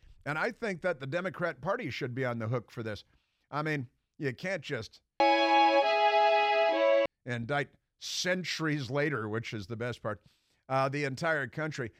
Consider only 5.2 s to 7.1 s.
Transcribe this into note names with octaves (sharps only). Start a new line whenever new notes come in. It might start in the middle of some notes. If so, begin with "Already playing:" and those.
Already playing: E4 C#5 G#5
G#4 E5 G#5
E4 C#5